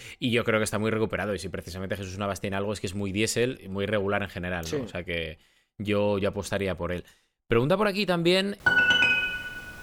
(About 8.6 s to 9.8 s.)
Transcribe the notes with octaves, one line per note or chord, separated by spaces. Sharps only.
F#6
E7
F#7
D#7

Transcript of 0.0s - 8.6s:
y yo creo que está muy recuperado. Y si precisamente Jesús Navas tiene algo es que es muy diésel y muy regular en general. O sea que yo, yo apostaría por él. Pregunta por aquí también.